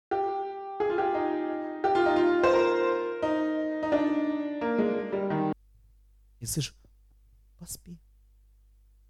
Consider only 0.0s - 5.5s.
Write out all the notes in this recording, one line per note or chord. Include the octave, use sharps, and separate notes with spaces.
G4
G#4
F4
G4
D#4
G4
F4
D#4
F4
C5
A#4
D#4
D#4
D4
A#3
G#3
G3
D#3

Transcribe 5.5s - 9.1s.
И слышишь, поспи.